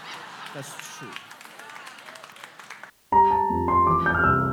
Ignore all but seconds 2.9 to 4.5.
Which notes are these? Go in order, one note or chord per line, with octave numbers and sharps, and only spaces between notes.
G3 A#5
A5
F2
C6
E3 D6
G6
F6
C2 E6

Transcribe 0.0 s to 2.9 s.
that's true.